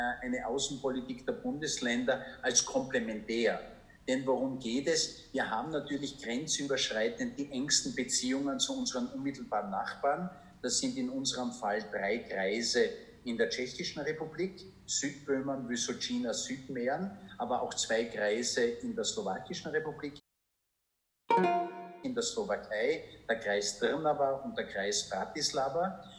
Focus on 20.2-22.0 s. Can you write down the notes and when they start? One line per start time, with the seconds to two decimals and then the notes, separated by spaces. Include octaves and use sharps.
21.31 A#4
21.37 F#3
21.44 F4